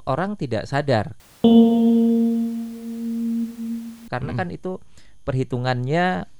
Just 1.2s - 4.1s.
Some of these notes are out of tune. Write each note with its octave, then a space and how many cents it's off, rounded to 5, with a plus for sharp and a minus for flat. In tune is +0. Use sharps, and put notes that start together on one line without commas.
A#3 -20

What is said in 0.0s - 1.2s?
orang tidak sadar